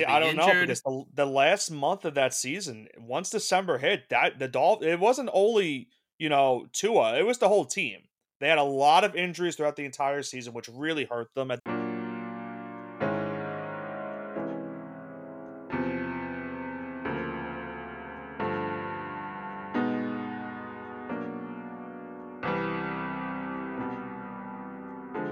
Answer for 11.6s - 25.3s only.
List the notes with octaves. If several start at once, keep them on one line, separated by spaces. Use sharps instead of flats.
A#2 F#3 A#3 D4
G#2 D#3 G#3 C#4 E4
C3 E3 G#3 C#4 E4
E2 C3 F3
D2 C#3 F3 A#3
G2 D3 F3 A3
B2 G#3 B3 D#4
B2 F#3 A#3 D4
C2 C3 E3 G3
C2 B2 G3 B3
D3 F3 G#3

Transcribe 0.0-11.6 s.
See, I don't injured? know because the, the last month of that season, once December hit, that the Dolph, it wasn't only you know Tua, it was the whole team. They had a lot of injuries throughout the entire season, which really hurt them at